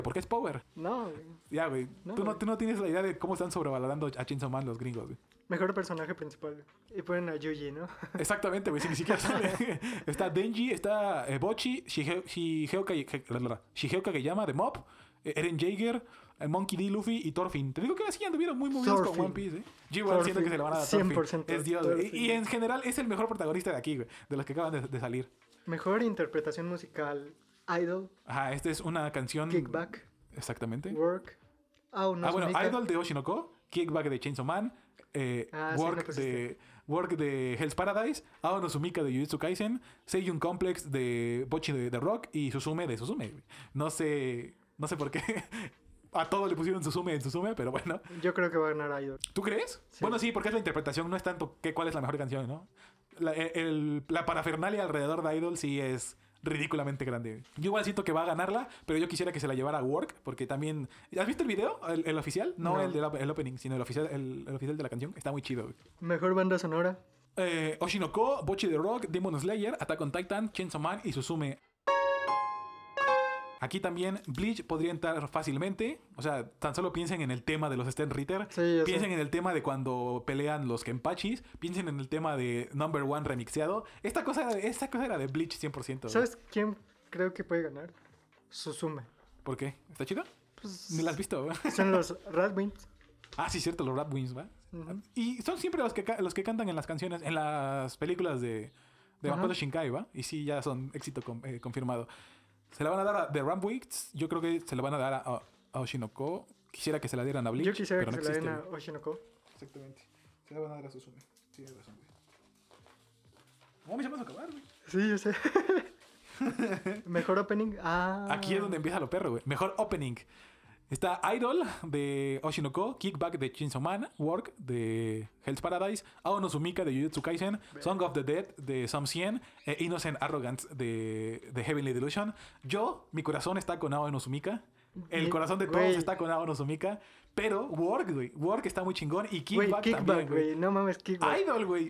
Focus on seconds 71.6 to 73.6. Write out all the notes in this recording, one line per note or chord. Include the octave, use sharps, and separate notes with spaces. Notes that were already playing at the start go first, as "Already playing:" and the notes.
C#5 A#5 C#6
G#5 C6
C#5 C#6
C5 G#5 C6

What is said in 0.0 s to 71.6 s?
Porque es Power. No, güey. Ya, güey. No, tú, no, tú no tienes la idea de cómo están sobrevalorando a Chainsaw Man los gringos, güey. Mejor personaje principal. Y ponen a Yuji, ¿no? Exactamente, güey. Si ni siquiera sale. está Denji, está eh, Bochi, Shigeo, Shigeo, Shigeo Kageyama de Mob, eh, Eren Jaeger, eh, Monkey D. Luffy y Thorfinn. Te digo que así anduvieron muy movidos con. One Piece, ¿eh? Yo igual siento que se le van a dar a Thorfinn. 100% Es Dios, güey. Y, y en general es el mejor protagonista de aquí, güey. De los que acaban de, de salir. Mejor interpretación musical. Idol. Ajá, esta es una canción... Kickback. Exactamente. Work. Ah, no ah, bueno, Idol de Oshinoko, Kickback de Chainsaw Man, eh, Ah, sí, Work, lo pusiste. de, Work de Hell's Paradise, Ao no Sumika de Jujutsu Kaisen, Seiyun Complex de Bochi de, de Rock y Suzume de Suzume. güey. No sé, no sé por qué a todos le pusieron Suzume en Suzume, pero bueno. Yo creo que va a ganar Idol. ¿Tú crees? Sí. Bueno, sí, porque es la interpretación, no es tanto que cuál es la mejor canción, ¿no? La, el- la parafernalia alrededor de Idol sí es ridículamente grande. Yo igual siento que va a ganarla, pero yo quisiera que se la llevara a Work, porque también... ¿Has visto el video? ¿El, el oficial? No, No. el del el opening, sino el oficial, el, el oficial de la canción. Está muy chido. Mejor banda sonora. Eh, Oshinoko, Bochi de Rock, Demon Slayer, Attack on Titan, Chainsaw Man y Suzume.